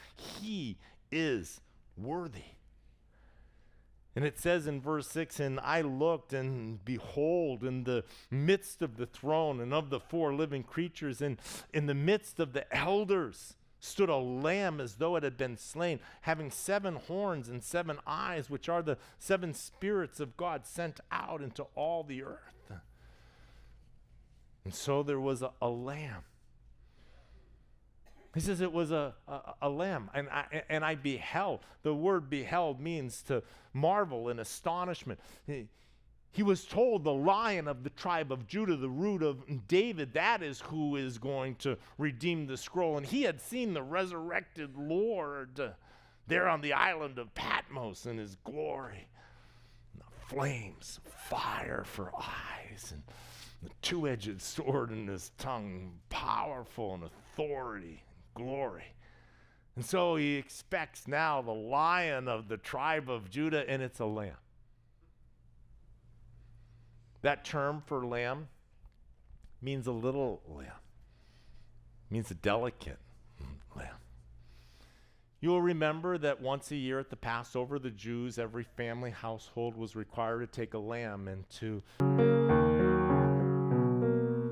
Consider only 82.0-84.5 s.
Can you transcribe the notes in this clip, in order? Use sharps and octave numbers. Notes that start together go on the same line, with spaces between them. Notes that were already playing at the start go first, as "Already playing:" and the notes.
Already playing: C#3 F#3
A#3
D#2
F#3
C#3
F#3
B2
A#3